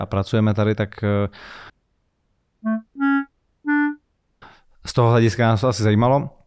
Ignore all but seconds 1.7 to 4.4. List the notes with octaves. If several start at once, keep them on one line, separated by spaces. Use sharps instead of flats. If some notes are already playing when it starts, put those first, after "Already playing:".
A3
C#4
D4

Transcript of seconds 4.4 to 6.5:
z toho hlediska nás to asi zajímalo.